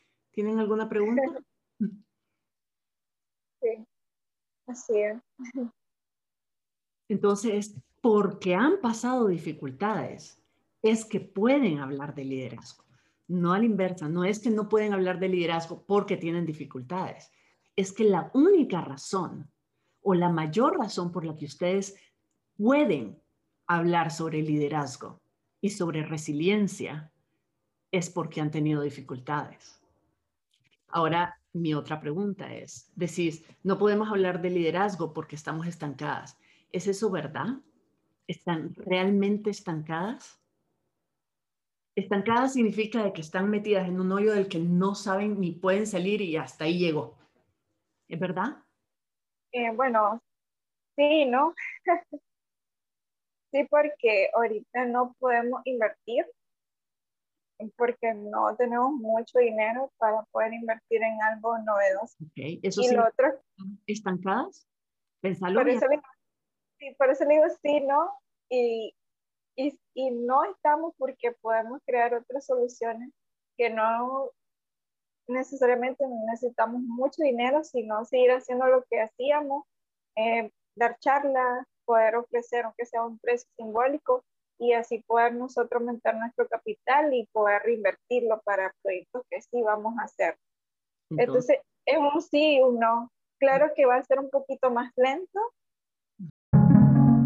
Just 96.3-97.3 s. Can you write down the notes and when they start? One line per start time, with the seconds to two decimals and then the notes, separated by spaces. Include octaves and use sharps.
96.53 C#3 F3 G#3
96.70 C#4
96.74 G#3 B3
96.82 C#3
96.95 A#3 C#4
97.08 A#3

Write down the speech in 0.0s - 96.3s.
¿Tienen alguna pregunta? Sí, así es. Entonces, porque han pasado dificultades, es que pueden hablar de liderazgo. No a la inversa, no es que no pueden hablar de liderazgo porque tienen dificultades. Es que la única razón o la mayor razón por la que ustedes pueden hablar sobre liderazgo y sobre resiliencia es porque han tenido dificultades. Ahora, mi otra pregunta es, decís, no podemos hablar de liderazgo porque estamos estancadas. ¿Es eso verdad? ¿Están realmente estancadas? Estancadas significa de que están metidas en un hoyo del que no saben ni pueden salir y hasta ahí llegó. ¿Es verdad? Eh, bueno, sí, ¿no? sí, porque ahorita no podemos invertir porque no tenemos mucho dinero para poder invertir en algo novedoso. Okay. ¿Eso y sí, lo otro, estancadas? Pensalo por eso, sí, por eso le digo sí, ¿no? Y, y, y no estamos porque podemos crear otras soluciones que no necesariamente necesitamos mucho dinero, sino seguir haciendo lo que hacíamos, eh, dar charlas, poder ofrecer, aunque sea un precio simbólico, y así poder nosotros aumentar nuestro capital y poder reinvertirlo para proyectos que sí vamos a hacer. Entonces, es un sí y un no. Claro que va a ser un poquito más lento,